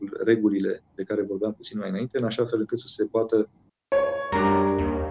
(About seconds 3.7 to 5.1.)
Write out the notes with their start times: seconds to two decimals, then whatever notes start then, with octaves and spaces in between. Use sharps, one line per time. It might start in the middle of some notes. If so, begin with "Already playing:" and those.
3.92 C#5
4.32 F#2 G3 D4 A#4
4.78 D#2 A#3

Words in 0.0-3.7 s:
regulile de care vorbeam puțin mai înainte, în așa fel încât să se poată